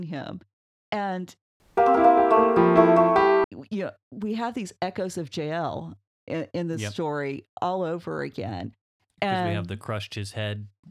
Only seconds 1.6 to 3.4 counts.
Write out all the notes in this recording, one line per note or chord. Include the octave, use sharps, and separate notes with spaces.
A#3 G4
C4
A#3 E4
A#3
G4
A3
A#3
F3 G3
A3 E4
A3 E4
G3 G4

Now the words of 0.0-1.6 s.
him. And